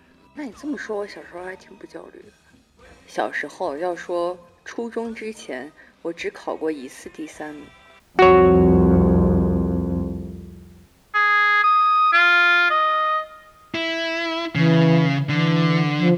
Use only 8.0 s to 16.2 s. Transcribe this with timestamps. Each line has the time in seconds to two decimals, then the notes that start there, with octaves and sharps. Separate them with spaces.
8.19 C2 F2 F#4 C#5
11.15 G#4
11.64 D#6
12.13 F4
12.70 D#5
13.75 E4
14.55 C#3 E3
15.29 D3 E3
15.99 F3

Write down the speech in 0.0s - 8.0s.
那你这么说，我小时候还挺不焦虑的。小时候要说初中之前，我只考过一次第三名，